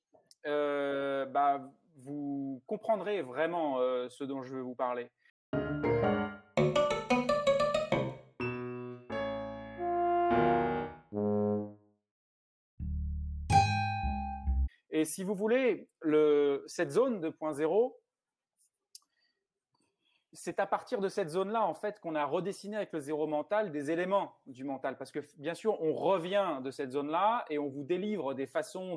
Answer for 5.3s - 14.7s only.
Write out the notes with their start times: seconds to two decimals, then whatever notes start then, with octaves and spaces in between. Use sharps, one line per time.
5.53 D2 C#3 D#5 F6
5.67 D3
5.83 D2 A#2 A#4 C5 C7
6.02 G2 G#3 C#5 D5 F#5 F6
6.58 D2
6.76 D4
6.91 A4
7.11 B3
7.29 D5
7.47 C#5
7.60 D5
7.75 D#5
7.92 C2
8.40 B2 E7
9.10 A1 C#5
9.79 F4
10.30 B1 E2 D#3
11.13 G#2
12.80 D1
13.50 G#2 G#3 G5 G#5
14.03 C#2 G#3
14.47 C2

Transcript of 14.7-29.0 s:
Et si vous voulez, le, cette zone de point zéro, c'est à partir de cette zone-là, en fait, qu'on a redessiné avec le zéro mental des éléments du mental. Parce que, bien sûr, on revient de cette zone-là et on vous délivre des façons